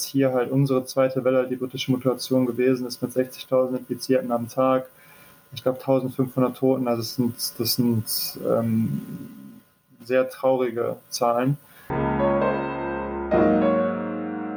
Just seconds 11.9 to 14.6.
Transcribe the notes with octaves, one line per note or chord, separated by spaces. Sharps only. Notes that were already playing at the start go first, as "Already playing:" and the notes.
Already playing: C#2 C#3 F3 A#3
C#5
C5
G#2 F#3 A#3 D#5
C#5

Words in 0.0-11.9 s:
hier halt unsere zweite Welle, die britische Mutation gewesen ist, mit 60.000 Infizierten am Tag, ich glaube 1500 Toten, also das sind, das sind ähm, sehr traurige Zahlen.